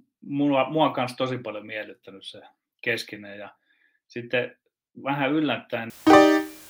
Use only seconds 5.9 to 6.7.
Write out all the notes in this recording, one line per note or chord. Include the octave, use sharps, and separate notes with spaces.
D#4 G4 D5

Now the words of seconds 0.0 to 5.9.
mua, mua kanssa tosi paljon miellyttänyt se keskinen ja sitten vähän yllättäen,